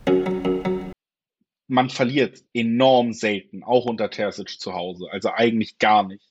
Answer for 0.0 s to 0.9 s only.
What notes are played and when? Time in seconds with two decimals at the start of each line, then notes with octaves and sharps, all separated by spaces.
0.07 F#2 C#4 F#4
0.26 F#3
0.45 F#2
0.65 F#3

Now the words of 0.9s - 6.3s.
man verliert enorm selten, auch unter Terzic zu Hause. Also eigentlich gar nicht.